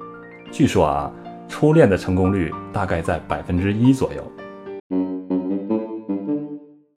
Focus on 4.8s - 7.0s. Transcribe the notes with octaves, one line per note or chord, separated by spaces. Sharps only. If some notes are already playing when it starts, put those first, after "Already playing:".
F#2
F#2
G2
A2
G2
D3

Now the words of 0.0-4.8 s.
据说啊，初恋的成功率大概在百分之一左右。